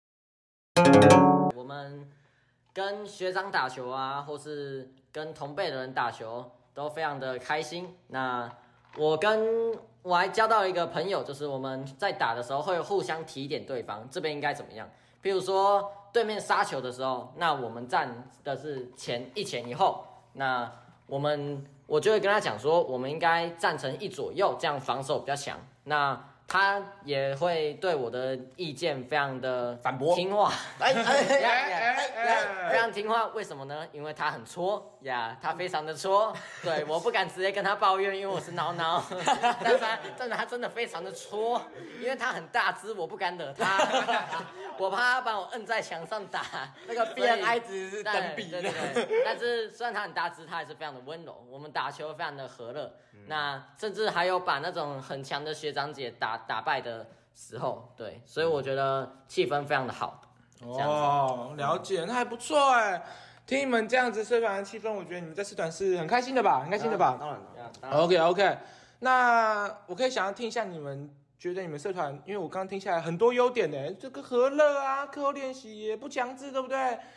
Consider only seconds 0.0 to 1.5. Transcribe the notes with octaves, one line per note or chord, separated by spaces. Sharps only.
F3
C#3
G#2
D3
F#3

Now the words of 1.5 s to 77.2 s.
我们跟学长打球啊，或是跟同辈的人打球，都非常的开心。那我跟我还交到一个朋友，就是我们在打的时候会互相提点对方这边应该怎么样。比如说对面杀球的时候，那我们站的是前一前一后，那我们我就会跟他讲说，我们应该站成一左右，这样防守比较强。那他也会对我的意见非常的反驳听话，哎哎 哎哎哎非常听话。为什么呢？因为他很戳呀，他非常的戳。对，我不敢直接跟他抱怨，因为我是挠挠。但是他但是他真的非常的戳，因为他很大只，我不敢惹他，我怕他把我摁在墙上打。那个 B N I 值是等比的对对对但是虽然他很大只，他还是非常的温柔。我们打球非常的和乐，那甚至还有把那种很强的学长姐打打败的时候，对，所以我觉得气氛非常的好。这样子哦，了解，那还不错哎。听你们这样子社团的气氛，我觉得你们在社团是很开心的吧？很开心的吧？当然了。当然 OK OK，那我可以想要听一下你们觉得你们社团，因为我刚刚听下来很多优点呢，这个和乐啊，课后练习也不强制，对不对？